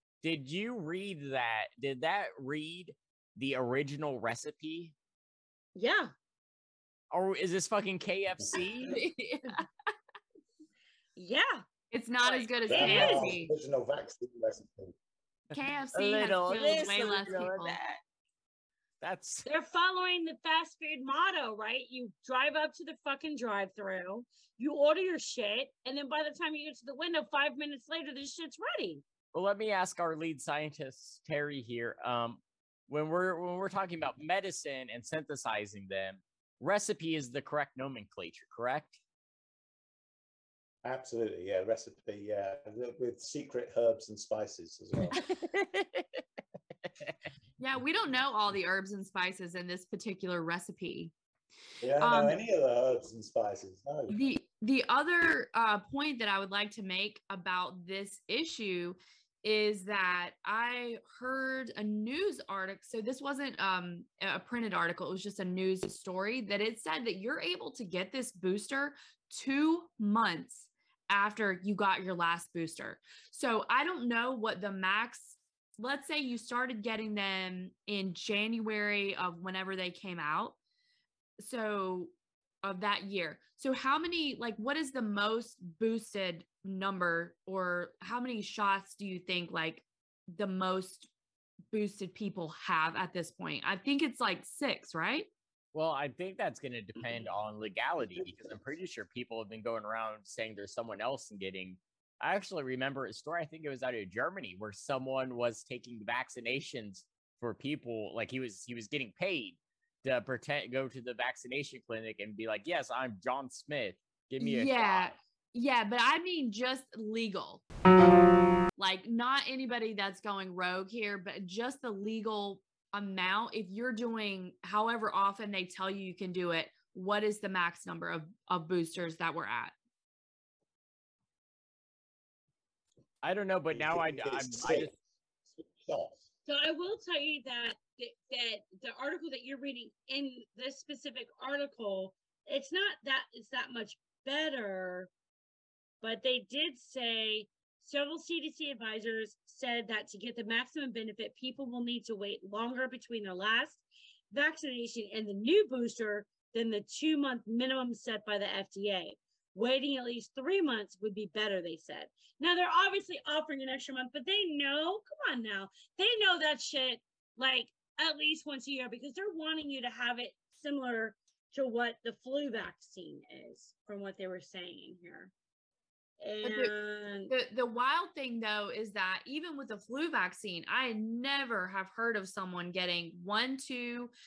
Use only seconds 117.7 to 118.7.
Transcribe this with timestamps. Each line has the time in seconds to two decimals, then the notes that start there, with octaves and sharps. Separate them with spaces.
117.85 F#3
117.98 F3
118.11 F3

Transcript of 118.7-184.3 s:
Like not anybody that's going rogue here, but just the legal amount if you're doing however often they tell you you can do it, what is the max number of of boosters that we're at? I don't know, but now I, I'm, I just So I will tell you that that, that the article that you're reading in this specific article, it's not that it's that much better, but they did say several CDC advisors said that to get the maximum benefit, people will need to wait longer between their last vaccination and the new booster than the two month minimum set by the FDA. Waiting at least three months would be better, they said. Now they're obviously offering an extra month, but they know, come on now, they know that shit like at least once a year because they're wanting you to have it similar to what the flu vaccine is, from what they were saying here. And The the wild thing though is that even with the flu vaccine, I never have heard of someone getting one, two,